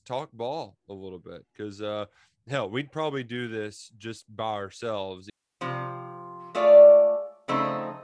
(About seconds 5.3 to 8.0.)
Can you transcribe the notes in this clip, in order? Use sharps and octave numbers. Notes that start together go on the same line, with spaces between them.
C3 F3
G#3 A3 F4 C#5 D5
C#3 F3 A3 C4 D#4